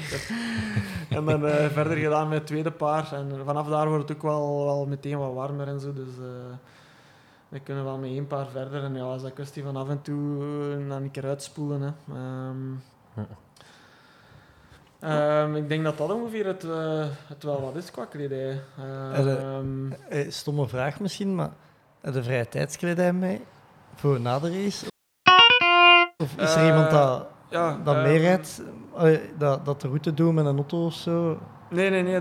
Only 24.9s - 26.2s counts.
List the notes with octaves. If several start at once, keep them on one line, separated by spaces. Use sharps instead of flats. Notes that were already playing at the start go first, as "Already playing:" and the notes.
F#4
A#4
B4
F4